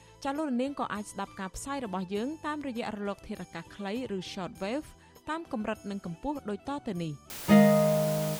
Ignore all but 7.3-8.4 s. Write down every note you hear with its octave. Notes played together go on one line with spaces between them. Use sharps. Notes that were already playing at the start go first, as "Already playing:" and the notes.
D#3 G#3 D#5 F5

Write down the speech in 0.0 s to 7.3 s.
ចាលោករនាងក៏អាចស្ដាប់ការផ្សាយរបស់យើងតាមរយៈរលកធាតុអាកាសខ្លីឬ Shortwave តាមកម្រិតនិងកម្ពស់ដូចតទៅនេះ